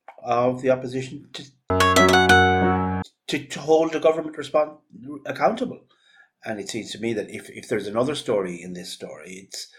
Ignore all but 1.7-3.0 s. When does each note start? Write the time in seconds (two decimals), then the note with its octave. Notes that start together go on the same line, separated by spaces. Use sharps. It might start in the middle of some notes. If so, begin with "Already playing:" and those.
Already playing: F#2
1.80 C#5
1.96 F#3 C#4 F#4 E5
2.08 E5
2.13 F#5
2.29 F#2 F#5
2.61 F#3 C#4 F#4